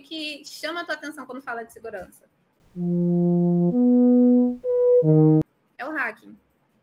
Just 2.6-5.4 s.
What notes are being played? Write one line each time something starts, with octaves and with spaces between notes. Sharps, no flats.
F3
B3
B4
D#3